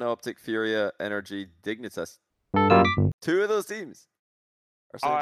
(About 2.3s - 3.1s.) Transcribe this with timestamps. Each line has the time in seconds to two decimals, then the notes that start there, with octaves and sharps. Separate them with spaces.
2.54 G2 A4
2.70 F#2 G3 A#3 F4 E6
2.85 D6 B6
2.97 G1